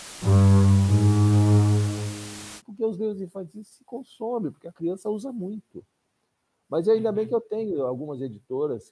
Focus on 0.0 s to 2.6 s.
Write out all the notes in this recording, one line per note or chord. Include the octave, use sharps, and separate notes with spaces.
G2
G#2